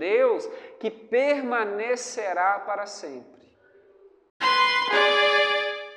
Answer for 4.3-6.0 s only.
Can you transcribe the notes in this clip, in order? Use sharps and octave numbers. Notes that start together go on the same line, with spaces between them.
B4 C6
G#4 D5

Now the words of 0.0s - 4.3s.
Deus que permanecerá para sempre